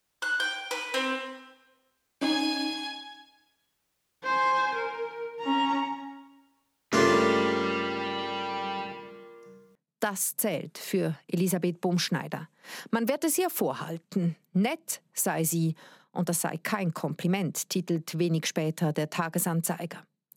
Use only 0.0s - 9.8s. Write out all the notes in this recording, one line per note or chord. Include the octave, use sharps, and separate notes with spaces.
F#6
G5
B4
C4
C#4 D#4 G#5
C5 G#5
A#4
C#4 A#5
G2 C#3 G3 A3 A#3 D4 F4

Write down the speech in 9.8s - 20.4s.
das zählt für Elisabeth Bumschneider. Man wird es ihr vorhalten. Nett sei sie und das sei kein Kompliment, titelt wenig später der Tagesanzeiger.